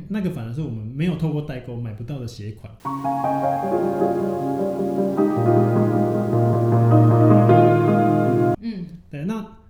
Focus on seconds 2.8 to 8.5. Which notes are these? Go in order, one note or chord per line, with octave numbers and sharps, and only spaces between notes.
C#3 A#5 C#6
C#3 F5 G#5
C#3 D#5 G5
C#3 C#5 F5
G3
F4 G#4
G3
G3 F4 G#4
G3
C#3
G3
G3
G3
G#3 D#4 G4
A#2
F4
G#3
G#3
G#3
G#3
A#2
A#2
A#2
A#2 D#4
A#2
D#4
G#3
D#3 F4
D#3
G#3
D#3
C3